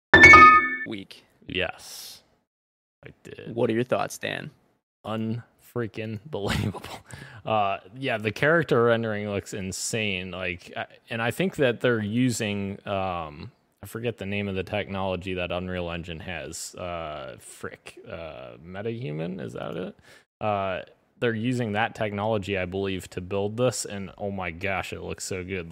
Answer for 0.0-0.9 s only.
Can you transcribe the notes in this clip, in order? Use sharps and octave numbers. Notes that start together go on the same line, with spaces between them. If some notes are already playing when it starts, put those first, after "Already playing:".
A6
C#7
D#6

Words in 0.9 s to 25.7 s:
week. Yes, I did. What are your thoughts, Dan? unfreaking believable. Uh, yeah, the character rendering looks insane. Like, and I think that they're using um, I forget the name of the technology that Unreal Engine has. Uh, frick, uh, MetaHuman is that it? Uh, they're using that technology, I believe, to build this, and oh my gosh, it looks so good.